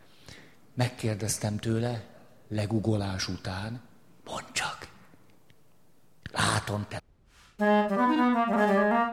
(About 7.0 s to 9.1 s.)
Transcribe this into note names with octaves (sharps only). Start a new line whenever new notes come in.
G#3
G3
B3
D#4
B3
A#3
G3
A#3
G#3
G3
G#3
A#3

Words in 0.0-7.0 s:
Megkérdeztem tőle, legugolás után, mondd csak, látom, te